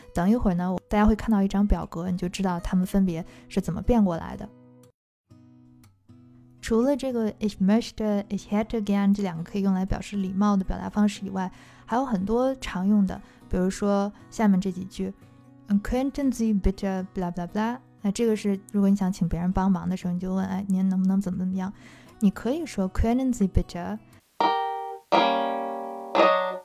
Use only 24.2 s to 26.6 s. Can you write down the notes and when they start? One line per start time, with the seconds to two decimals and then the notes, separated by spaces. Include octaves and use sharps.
24.40 G4 A#4
25.12 G3 A#3 C#4
26.15 F#3 D4 C#5 D#5